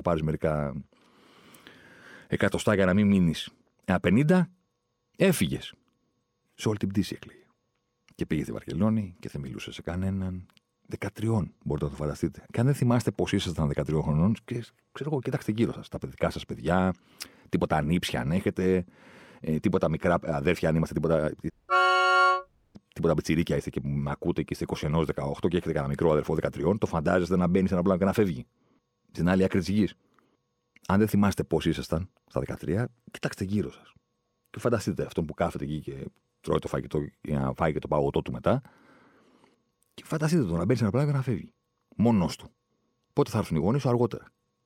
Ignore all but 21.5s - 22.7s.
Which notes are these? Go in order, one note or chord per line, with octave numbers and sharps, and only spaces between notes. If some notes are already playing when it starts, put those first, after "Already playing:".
F#4 C#5 F6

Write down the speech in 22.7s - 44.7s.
τίποτα πιτσιρίκια είστε και με ακούτε και είστε 21-18 και έχετε κανένα μικρό αδερφό 13, το φαντάζεστε να μπαίνεις σε ένα πλάνο και να φεύγει. Στην άλλη άκρη της γης. Αν δεν θυμάστε πώς ήσασταν στα 13, κοιτάξτε γύρω σας. Και φανταστείτε αυτόν που κάθεται εκεί και τρώει το φαγητό για να φάει και το παγωτό του μετά. Και φανταστείτε το να μπαίνει σε ένα πλάνο και να φεύγει. Μόνος του. Πότε θα έρθουν οι γονείς σου αργότερα.